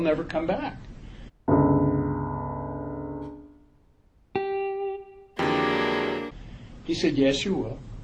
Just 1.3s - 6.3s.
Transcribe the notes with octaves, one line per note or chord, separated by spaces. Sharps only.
G1 C#2
G4
F2 D3 E3 F#3 G#3 A#3 D4 G4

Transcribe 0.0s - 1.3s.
never come back.